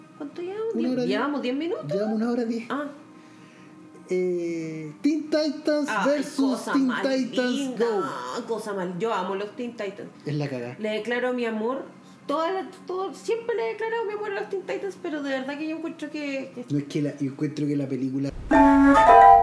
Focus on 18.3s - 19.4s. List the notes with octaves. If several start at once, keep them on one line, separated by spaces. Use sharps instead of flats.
C#4 D4 E5 A5
E5 A5 D#6
A#4 E5 F5 G5 B5
F5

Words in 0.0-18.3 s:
cuánto llevamos? Una hora ¿Diez- diez. ¿Llevamos 10 minutos? Llevamos una hora 10. Ah, Eh, Teen Titans Ay, versus Teen mal Titans linda, Go. Cosa mal. Yo amo los Teen Titans. Es la cagada. Le declaro mi amor. Toda la- todo, siempre le he declarado mi amor a los Teen Titans, pero de verdad que yo encuentro que, que No es que la, yo encuentro que la película